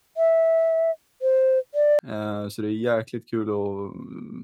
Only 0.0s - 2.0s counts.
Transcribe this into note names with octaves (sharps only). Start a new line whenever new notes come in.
E5
C5
D5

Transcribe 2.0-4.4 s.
Eh, så det är jäkligt kul att